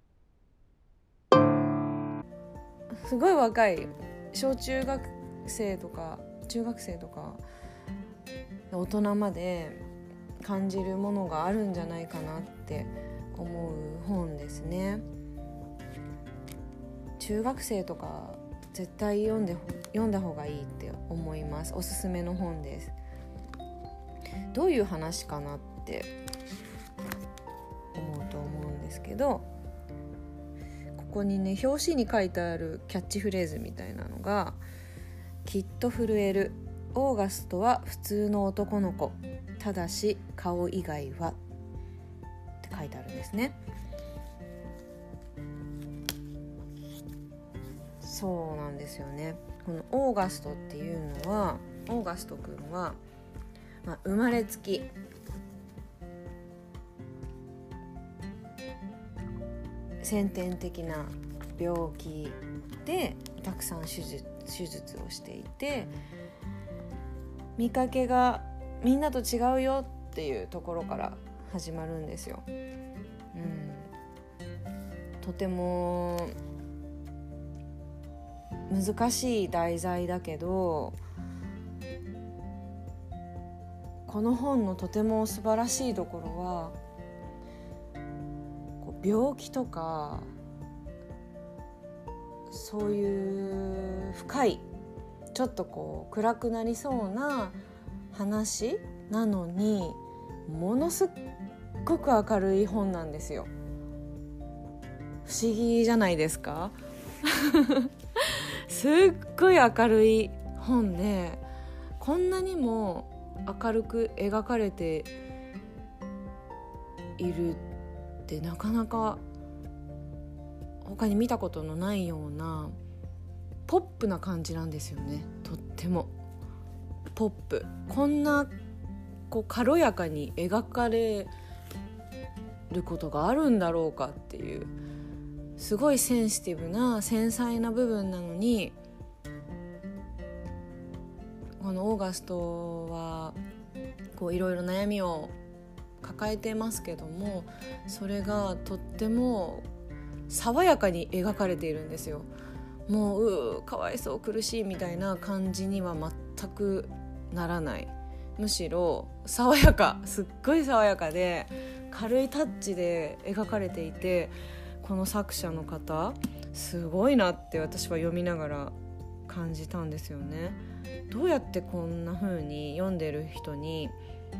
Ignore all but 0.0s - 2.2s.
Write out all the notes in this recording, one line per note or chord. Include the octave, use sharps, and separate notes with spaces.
A2 D3 C5 D6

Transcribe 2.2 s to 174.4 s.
すごい若い小中学生とか中学生とか大人まで感じるものがあるんじゃないかなって思う本ですね。中学生とか絶対読んで読んだ方がいいって思います。おすすめの本です。どういう話かなって思うと思うんですけどここにね表紙に書いてあるキャッチフレーズみたいなのが「きっと震える。オーガストは普通の男の子。ただし顔以外は」って書いてあるんですね。そうなんですよねこのオーガストっていうのはオーガストくんは、まあ、生まれつき先天的な病気でたくさん手術手術をしていて見かけがみんなと違うよっていうところから始まるんですよ。うん、とても難しい題材だけどこの本のとても素晴らしいところは病気とかそういう深いちょっとこう暗くなりそうな話なのにものすっごく明るい本なんですよ。不思議じゃないですか？すっごい明るい本でこんなにも明るく描かれているってなかなか他に見たことのないようなポップな感じなんですよね。とっても。ポップこんなこう軽やかに描かれることがあるんだろうかっていうすごいセンシティブな繊細な部分なのにこのオーガストはこういろいろ悩みを抱えてますけどもそれがとっても爽やかに描かれているんですよ。もううかわいそう苦しいみたいな感じには全くならないむしろ爽やかすっごい爽やかで軽いタッチで描かれていてこの作者の方すごいなって私は読みながら感じたんですよね。どうやってこんな風に読んでる人に